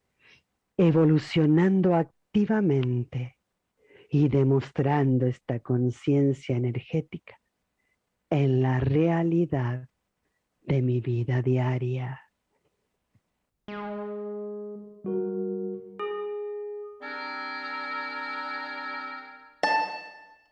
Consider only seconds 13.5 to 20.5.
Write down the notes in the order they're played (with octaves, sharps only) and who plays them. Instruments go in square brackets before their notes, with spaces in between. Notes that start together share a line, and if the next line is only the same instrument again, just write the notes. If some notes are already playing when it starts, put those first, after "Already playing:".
[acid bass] G#3
[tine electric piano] G3 F#4 A#4
[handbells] G#4
[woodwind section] G3 C4 D4 A#4 G#5 E6
[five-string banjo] A5